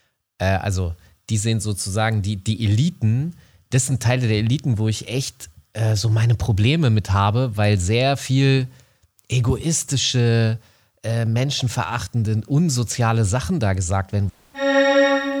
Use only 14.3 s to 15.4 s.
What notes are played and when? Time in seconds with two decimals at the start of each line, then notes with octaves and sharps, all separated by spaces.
14.53 C#4 A#6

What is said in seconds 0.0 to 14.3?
äh, also die sind sozusagen die, die Eliten, das sind Teile der Eliten, wo ich echt äh, so meine Probleme mit habe, weil sehr viel egoistische, äh, menschenverachtende, unsoziale Sachen da gesagt werden.